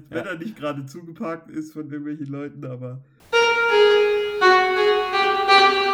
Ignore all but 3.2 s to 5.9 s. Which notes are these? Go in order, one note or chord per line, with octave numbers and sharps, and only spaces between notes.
A#4
G#4
F#4
G#4
G4
G4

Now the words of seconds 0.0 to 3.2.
wenn er nicht gerade zugeparkt ist von irgendwelchen Leuten, aber